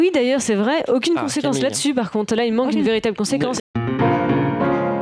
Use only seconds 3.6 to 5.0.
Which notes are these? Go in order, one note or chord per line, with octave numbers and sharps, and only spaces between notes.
A#2
C3
G2 A#2 C#3 F3 A#3 F4 A#4
A#2 C#3
C#3 F3 G#3 C#4 F4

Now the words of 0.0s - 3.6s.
Oui, d'ailleurs, c'est vrai. Aucune Ah, conséquence Camille. là-dessus. Par contre, là, il manque une véritable conséquence.